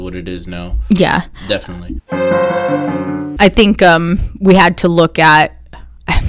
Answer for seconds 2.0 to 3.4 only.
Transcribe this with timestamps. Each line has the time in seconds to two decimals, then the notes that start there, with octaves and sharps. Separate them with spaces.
2.12 F#2 C5
2.31 G1
2.50 G1
2.68 D3
2.88 F#2
3.07 D3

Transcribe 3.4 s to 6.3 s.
I think um, we had to look at.